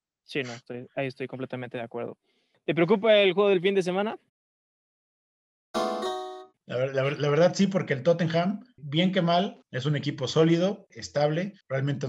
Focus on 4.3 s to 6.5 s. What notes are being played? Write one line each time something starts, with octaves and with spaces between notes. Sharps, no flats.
E3 G#3 A3 B3 D4 F4
D#4 F#4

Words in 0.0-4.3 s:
Sí, no, estoy, ahí estoy completamente de acuerdo. ¿Te preocupa el juego del fin de semana?